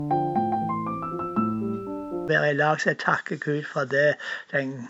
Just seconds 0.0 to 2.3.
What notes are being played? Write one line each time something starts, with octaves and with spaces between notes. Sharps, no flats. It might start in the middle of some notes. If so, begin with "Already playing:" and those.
Already playing: D3
F3 G5
A2 G5
G5
E3
C6
C4 D6
E6
F3
E6
A2 E6
G3
D4
F3